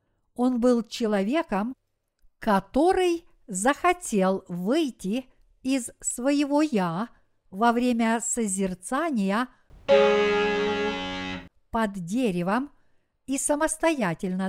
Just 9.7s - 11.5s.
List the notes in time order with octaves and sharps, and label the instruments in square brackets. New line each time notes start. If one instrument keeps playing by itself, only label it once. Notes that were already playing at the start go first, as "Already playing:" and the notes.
[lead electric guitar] F#2 C#4 [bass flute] G#3 [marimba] C#5